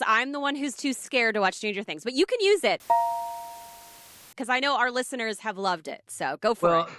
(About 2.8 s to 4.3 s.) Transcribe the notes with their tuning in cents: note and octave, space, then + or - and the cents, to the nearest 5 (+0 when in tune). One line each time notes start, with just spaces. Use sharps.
F5 -20 A#5 +5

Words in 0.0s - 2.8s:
I'm the one who's too scared to watch Stranger Things, but you can use it